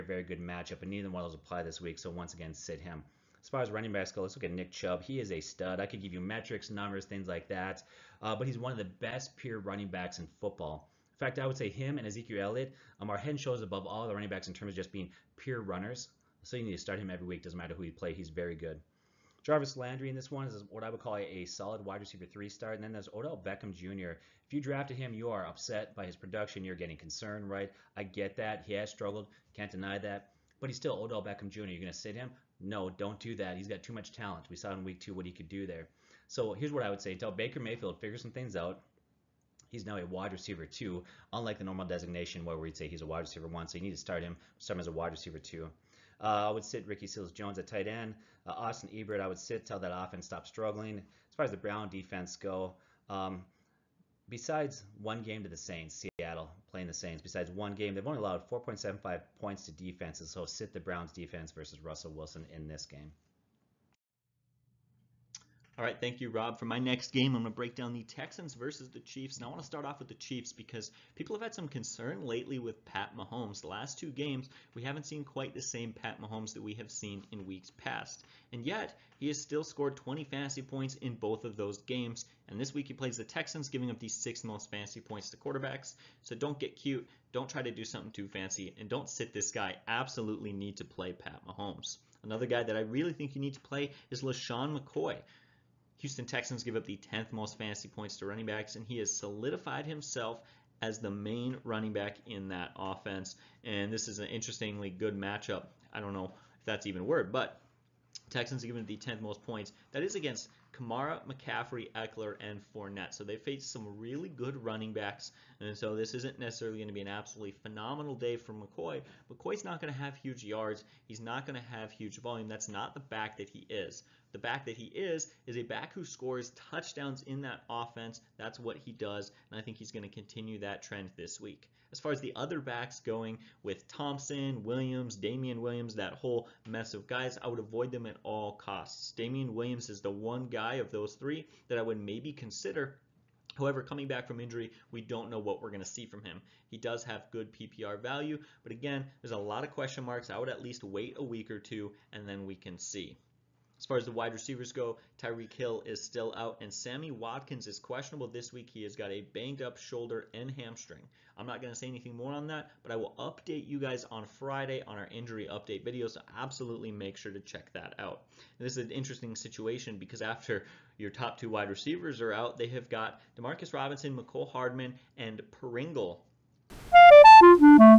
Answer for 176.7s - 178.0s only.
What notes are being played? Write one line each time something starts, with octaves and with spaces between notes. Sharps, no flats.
F5
D5
A5
F4
D4
A3